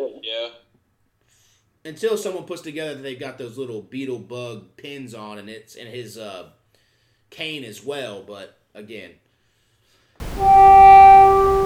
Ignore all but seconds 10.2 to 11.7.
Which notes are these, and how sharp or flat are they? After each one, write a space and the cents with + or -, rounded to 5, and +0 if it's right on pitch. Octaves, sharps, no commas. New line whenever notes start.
G4 -10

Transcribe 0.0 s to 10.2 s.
Yeah. Yeah. Until someone puts together that they've got those little beetle bug pins on, and it's in his uh, cane as well. But again,